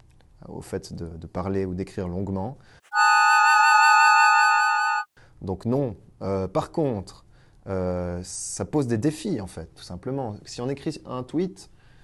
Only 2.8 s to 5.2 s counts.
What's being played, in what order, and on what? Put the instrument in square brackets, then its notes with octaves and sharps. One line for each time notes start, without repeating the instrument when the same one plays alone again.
[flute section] G#5 A5 D#6 F#6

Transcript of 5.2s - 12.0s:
Donc non. par contre, ça pose des défis en fait, tout simplement. Si on écrit un tweet,